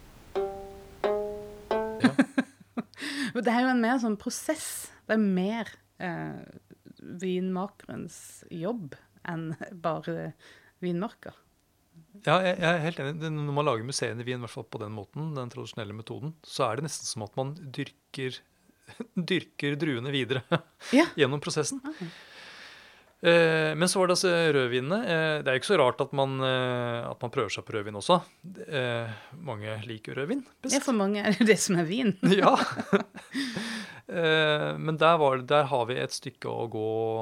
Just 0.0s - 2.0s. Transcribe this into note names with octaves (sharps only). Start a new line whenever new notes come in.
G3
G#3
A3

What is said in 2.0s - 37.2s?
ja. Det er jo en mer sånn prosess. Det er mer eh, vinmakerens jobb enn bare vinmarka. Ja, jeg, jeg er helt enig. Når man lager museene i Wien, hvert fall på den måten, den tradisjonelle metoden, så er det nesten som at man dyrker, dyrker druene videre Ja. gjennom prosessen. Eh, men så var det altså rødvinene. Eh, det er jo ikke så rart at man, eh, at man prøver seg på rødvin også. Eh, mange liker rødvin best. Ja, for mange er det det som er vin. ja. Eh, men der, var, det- der har vi et stykke å gå